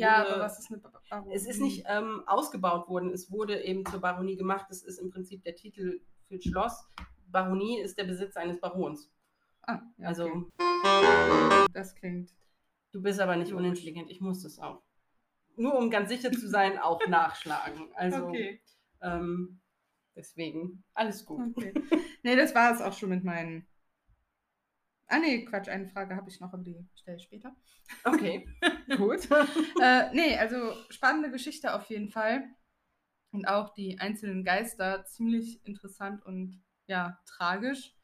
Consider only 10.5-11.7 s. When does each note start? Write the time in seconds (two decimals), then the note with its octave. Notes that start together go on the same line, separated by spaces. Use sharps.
10.60 F4
10.84 G3
11.02 E2
11.29 D#2
11.50 G3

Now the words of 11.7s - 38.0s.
das klingt. Du bist aber nicht Logisch. unintelligent, ich muss das auch. Nur um ganz sicher zu sein, auch nachschlagen. Also okay. ähm, deswegen, alles gut. okay. Nee, das war es auch schon mit meinen. Ah, nee, Quatsch, eine Frage habe ich noch, aber die stelle ich später. Okay, gut. äh, nee, also spannende Geschichte auf jeden Fall. Und auch die einzelnen Geister ziemlich interessant und ja, tragisch.